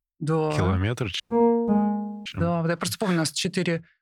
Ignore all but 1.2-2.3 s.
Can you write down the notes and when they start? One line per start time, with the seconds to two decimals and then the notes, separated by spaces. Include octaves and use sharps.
1.31 A#3
1.68 G#3